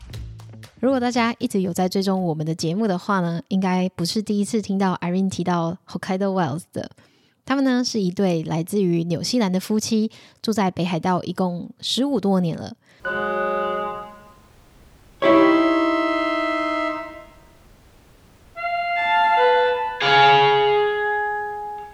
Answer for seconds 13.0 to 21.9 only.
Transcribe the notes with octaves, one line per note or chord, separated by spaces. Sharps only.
F#3 G#3 F#6
D#4 E4 G4 C#5 E5 C6
F5
A5
B4
G#4 F5